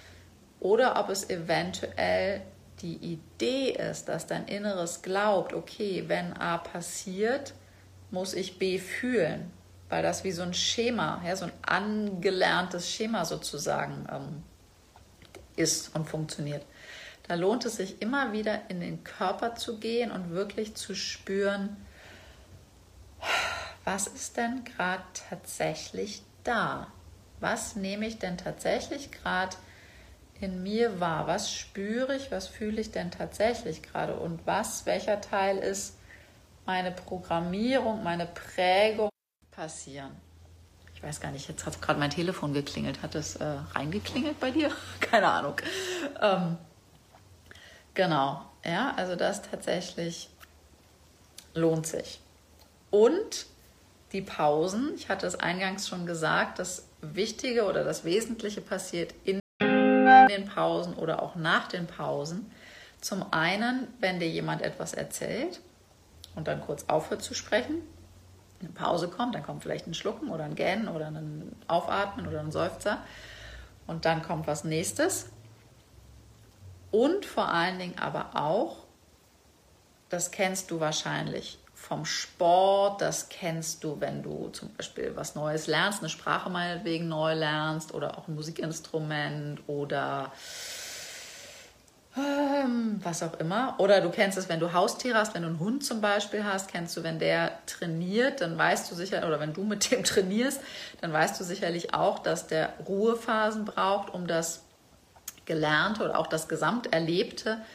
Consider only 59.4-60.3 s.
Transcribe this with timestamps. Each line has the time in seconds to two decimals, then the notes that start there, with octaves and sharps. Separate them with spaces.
59.61 G#3 C4
60.05 G5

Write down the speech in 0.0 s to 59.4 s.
Oder ob es eventuell die Idee ist, dass dein Inneres glaubt, okay, wenn A passiert, muss ich B fühlen, weil das wie so ein Schema, ja, so ein angelerntes Schema sozusagen ähm, ist und funktioniert. Da lohnt es sich immer wieder in den Körper zu gehen und wirklich zu spüren, was ist denn gerade tatsächlich da? Was nehme ich denn tatsächlich gerade in mir wahr? Was spüre ich? Was fühle ich denn tatsächlich gerade? Und was, welcher Teil ist meine Programmierung, meine Prägung passieren? Ich weiß gar nicht, jetzt hat gerade mein Telefon geklingelt. Hat es äh, reingeklingelt bei dir? Keine Ahnung. Ähm, genau, ja, also das tatsächlich lohnt sich. Und die Pausen, ich hatte es eingangs schon gesagt, das Wichtige oder das Wesentliche passiert in